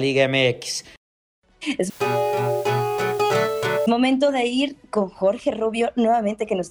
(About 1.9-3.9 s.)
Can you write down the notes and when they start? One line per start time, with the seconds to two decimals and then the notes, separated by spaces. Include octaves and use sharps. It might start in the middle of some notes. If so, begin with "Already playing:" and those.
2.00 B2 G3 F#4 G#4
2.33 B2 G3
2.65 B2 F#3 A3 F#4 G#4
2.98 B2 F#3 A3
3.19 G#4
3.30 D3 F#3 A3 G4 A4
3.63 D3 F#3 A3